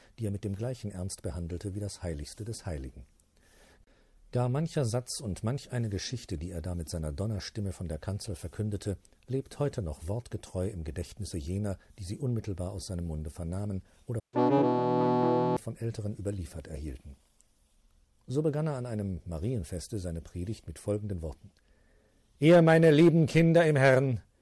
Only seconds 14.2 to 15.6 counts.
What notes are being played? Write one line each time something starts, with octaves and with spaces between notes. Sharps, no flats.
B2 D4
C#3
B2 E3
B3
B3
E3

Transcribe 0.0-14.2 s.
die er mit dem gleichen Ernst behandelte wie das Heiligste des Heiligen. Gar mancher Satz und manch eine Geschichte, die er da mit seiner Donnerstimme von der Kanzel verkündete, lebt heute noch wortgetreu im Gedächtnisse jener, die sie unmittelbar aus seinem Munde vernahmen oder